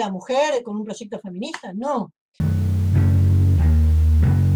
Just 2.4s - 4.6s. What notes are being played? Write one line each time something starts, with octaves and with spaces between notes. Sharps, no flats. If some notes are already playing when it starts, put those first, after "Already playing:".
Already playing: F#2 D#3 F#3 A3
F#2 C#3 A3 C#4
D#2 D#3 A#3
F#2 C#3 F#3 A#3